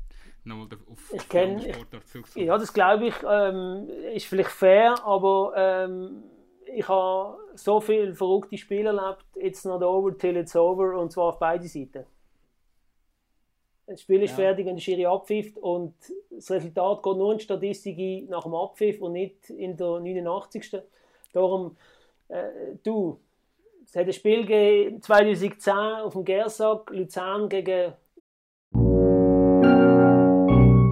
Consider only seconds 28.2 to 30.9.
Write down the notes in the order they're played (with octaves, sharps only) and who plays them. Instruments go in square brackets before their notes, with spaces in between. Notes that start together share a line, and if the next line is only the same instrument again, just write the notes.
[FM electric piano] A#1 [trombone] F#2
[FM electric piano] B2 G5 F6
B1 G3 C#6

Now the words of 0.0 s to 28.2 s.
nochmal auf ich kenn, Sportart zurückzukommen. Ja, das glaube ich, ähm, ist vielleicht fair, aber ähm, ich habe so viele verrückte Spiele erlebt, it's not over till it's over, und zwar auf beide Seiten. Das Spiel ist ja. fertig und der Schiri abpfifft und das Resultat geht nur in die Statistik nach dem Abpfiff und nicht in der 89. Darum, äh, du, es hat ein Spiel gegeben 2010 auf dem Gersack, Luzern gegen